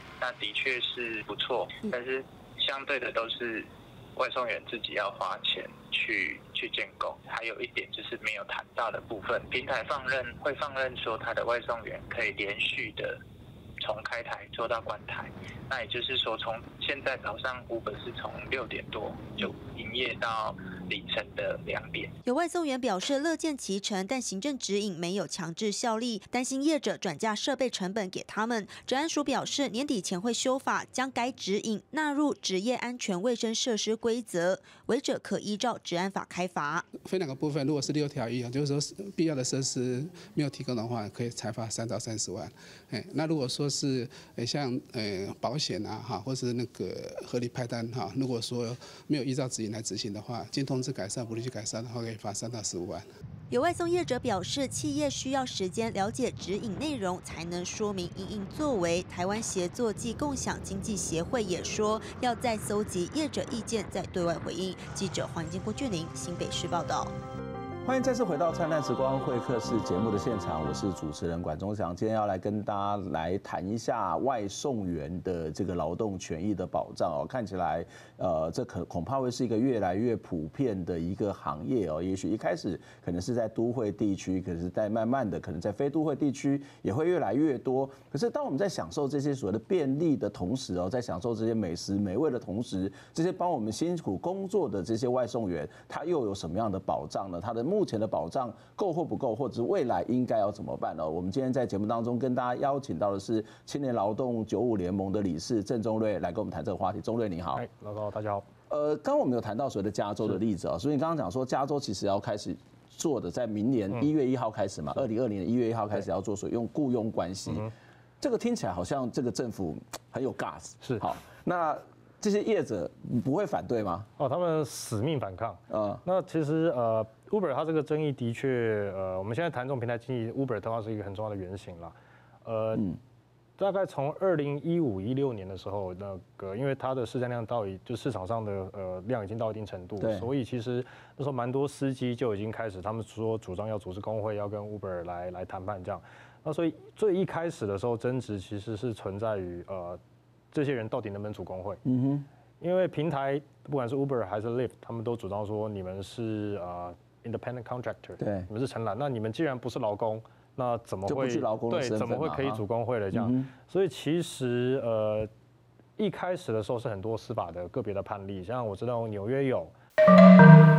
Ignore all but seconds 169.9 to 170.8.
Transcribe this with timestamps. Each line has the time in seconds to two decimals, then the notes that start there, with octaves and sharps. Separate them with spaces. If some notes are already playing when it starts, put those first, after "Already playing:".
169.98 D#5
170.08 F#3
170.18 E5
170.39 D#3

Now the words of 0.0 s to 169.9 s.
那的确是不错，但是相对的都是外送员自己要花钱去去建构。还有一点就是没有谈到的部分，平台放任会放任说他的外送员可以连续的从开台做到关台，那也就是说从现在早上 Uber 是从六点多就营业到。凌晨的两点，有外送员表示乐见其成，但行政指引没有强制效力，担心业者转嫁设备成本给他们。治安署表示，年底前会修法，将该指引纳入职业安全卫生设施规则，违者可依照治安法开罚。分两个部分，如果是六条一样，就是说必要的设施没有提供的话，可以裁罚三到三十万。哎，那如果说是诶像呃保险啊哈，或是那个合理派单哈，如果说没有依照指引来执行的话，经通知改善，不利去改善的话，可以罚三到十五万。有外送业者表示，企业需要时间了解指引内容，才能说明因应作为。台湾协作暨共享经济协会也说，要再搜集业者意见，再对外回应。记者黄金郭俊霖，新北市报道。欢迎再次回到《灿烂时光会客室》节目的现场，我是主持人管中祥。今天要来跟大家来谈一下外送员的这个劳动权益的保障哦。看起来，呃，这可恐怕会是一个越来越普遍的一个行业哦。也许一开始可能是在都会地区，可是在慢慢的，可能在非都会地区也会越来越多。可是当我们在享受这些所谓的便利的同时哦，在享受这些美食美味的同时，这些帮我们辛苦工作的这些外送员，他又有什么样的保障呢？他的目目前的保障够或不够，或者是未来应该要怎么办呢？我们今天在节目当中跟大家邀请到的是青年劳动九五联盟的理事郑中瑞来跟我们谈这个话题。中瑞你好，哎，老高大家好。呃，刚刚我们有谈到所谓的加州的例子啊，所以你刚刚讲说加州其实要开始做的，在明年一月一号开始嘛，二零二零年一月一号开始要做所用雇佣关系，这个听起来好像这个政府 很有 gas，是好 那。这些业者不会反对吗？哦，他们死命反抗。嗯，那其实呃，Uber 它这个争议的确，呃，我们现在谈这种平台经济，Uber 的话是一个很重要的原型了。呃，嗯、大概从二零一五一六年的时候，那个因为它的市占量到一就市场上的呃量已经到一定程度，所以其实 那时候蛮多司机就已经开始，他们说主张要组织工会，要跟 Uber 来来谈判这样。那所以最一开始的时候争执其实是存在于呃。这些人到底能不能组工会？嗯哼，因为平台不管是 Uber 还是 Lyft，他们都主张说你们是呃 independent contractor，对，你们是承揽。那你们既然不是劳工，那怎么会对？怎么会可以组工会的这样？嗯、所以其实呃一开始的时候是很多司法的个别的判例，像我知道纽约有，